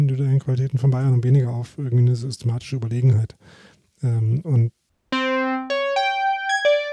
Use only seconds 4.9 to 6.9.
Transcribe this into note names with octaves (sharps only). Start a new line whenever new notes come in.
C4
C#5
G5
G#6
D5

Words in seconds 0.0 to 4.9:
individuellen Qualitäten von Bayern und weniger auf irgendwie eine systematische Überlegenheit. Ähm, und